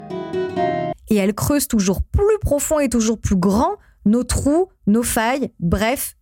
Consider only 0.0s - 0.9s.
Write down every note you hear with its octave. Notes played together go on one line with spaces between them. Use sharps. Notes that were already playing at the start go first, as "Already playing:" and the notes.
Already playing: D#2 D#3 G#3
E4 F#4
E4 F#4
F#4
E2 C3 E3 D#4 F4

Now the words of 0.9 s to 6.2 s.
et elle creuse toujours plus profond et toujours plus grand nos trous, nos failles, bref,